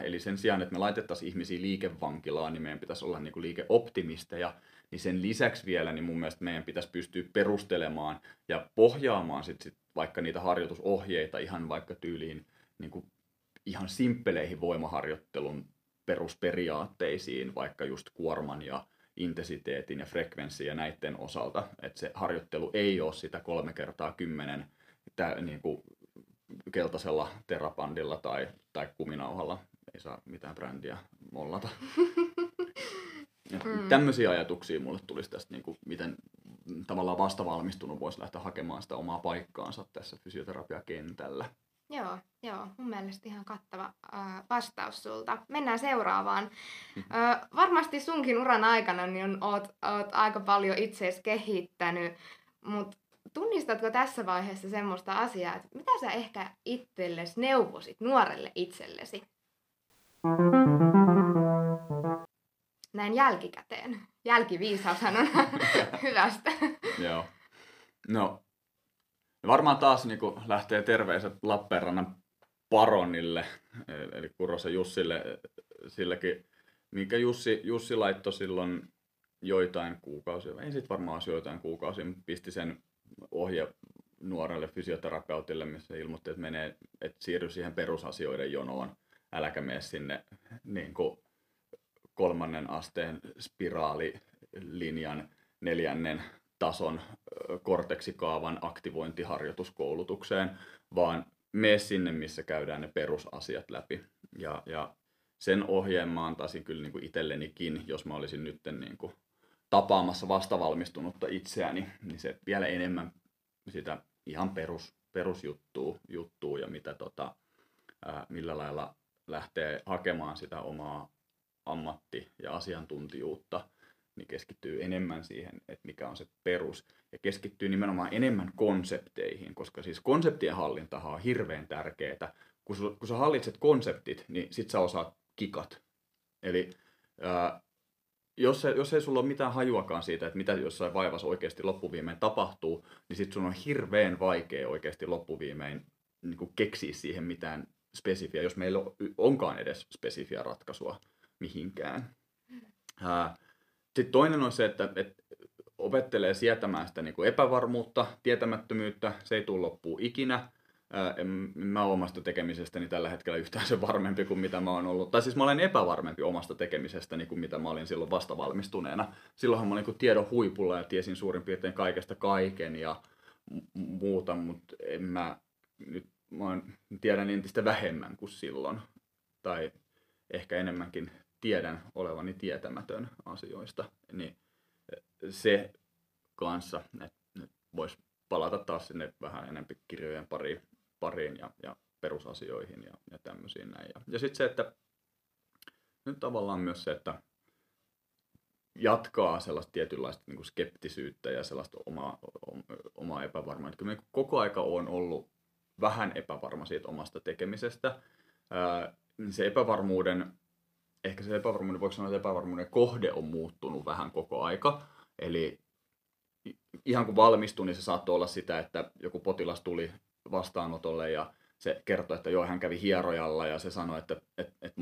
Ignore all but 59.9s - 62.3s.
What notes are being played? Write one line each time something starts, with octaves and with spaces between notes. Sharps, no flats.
E3
F3
C4
D3
E3
G3
F3
G3
F3
E3
D3
E3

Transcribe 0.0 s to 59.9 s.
Eli sen sijaan, että me laitettaisiin ihmisiä liikevankilaan, niin meidän pitäisi olla niin kuin liikeoptimisteja. Niin sen lisäksi vielä, niin mun mielestä meidän pitäisi pystyä perustelemaan ja pohjaamaan sit, sit vaikka niitä harjoitusohjeita ihan vaikka tyyliin niin kuin ihan simppeleihin voimaharjoittelun perusperiaatteisiin, vaikka just kuorman ja intensiteetin ja frekvenssin ja näiden osalta, että se harjoittelu ei ole sitä kolme kertaa kymmenen tä, niin kuin keltaisella terapandilla tai, tai kuminauhalla. Ei saa mitään brändiä mollata. mm. Tämmöisiä ajatuksia mulle tulisi tästä, niin kuin, miten tavallaan vastavalmistunut voisi lähteä hakemaan sitä omaa paikkaansa tässä fysioterapiakentällä. Joo, joo, mun mielestä ihan kattava äh, vastaus sulta. Mennään seuraavaan. Äh, varmasti sunkin uran aikana niin on, oot, oot aika paljon itseesi kehittänyt, mutta tunnistatko tässä vaiheessa semmoista asiaa, että mitä sä ehkä itsellesi neuvosit nuorelle itsellesi?